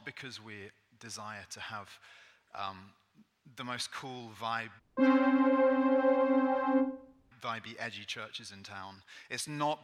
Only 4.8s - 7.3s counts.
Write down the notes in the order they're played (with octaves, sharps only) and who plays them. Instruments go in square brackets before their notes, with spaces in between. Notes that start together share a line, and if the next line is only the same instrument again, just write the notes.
[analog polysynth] C4 C#4 C5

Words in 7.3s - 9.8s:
vibey, edgy churches in town. It's not